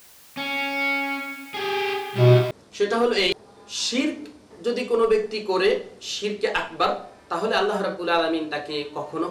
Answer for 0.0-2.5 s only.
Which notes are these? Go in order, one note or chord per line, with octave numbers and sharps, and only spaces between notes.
C#4
G4 G#4
B2 G3 E4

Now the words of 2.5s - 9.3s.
সেটা হলো এই, শির্ক যদি কোনো ব্যক্তি করে শিরকে আকবার, তাহলে আল্লাহ রাব্বুল আলামিন তাকে কখনো